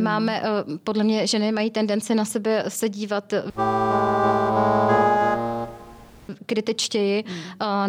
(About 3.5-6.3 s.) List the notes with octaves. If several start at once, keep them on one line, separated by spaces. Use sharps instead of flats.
A2 G4
G#3
A2
G#3
A#2 G#4
A#2